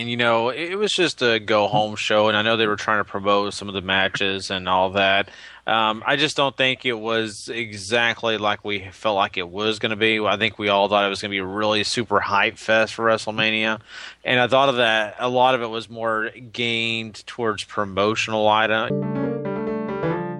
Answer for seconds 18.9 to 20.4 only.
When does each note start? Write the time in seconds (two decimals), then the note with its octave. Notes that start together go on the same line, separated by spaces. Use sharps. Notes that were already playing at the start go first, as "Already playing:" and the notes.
Already playing: C#3 G3 D4 A4 D5
19.02 A3
19.15 C#4
19.23 A#3
19.45 G3
19.56 A3
19.67 A3
19.88 G3
20.03 E3
20.10 F3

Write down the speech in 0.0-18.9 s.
And, you know, it was just a go home show, and I know they were trying to promote some of the matches and all that. Um, I just don't think it was exactly like we felt like it was going to be. I think we all thought it was going to be a really super hype fest for WrestleMania. And I thought of that, a lot of it was more gained towards promotional item,